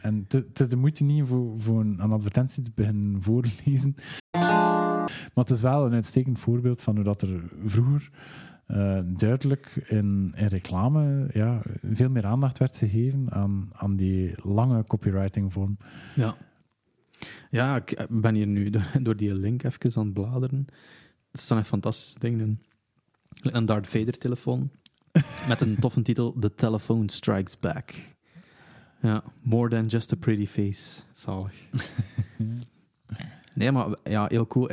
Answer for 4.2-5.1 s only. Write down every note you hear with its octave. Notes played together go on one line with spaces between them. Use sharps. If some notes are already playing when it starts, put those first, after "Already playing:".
F3
D4
G#3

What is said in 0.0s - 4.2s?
En het- het is de moeite niet voor, voor een, een advertentie te beginnen voorlezen,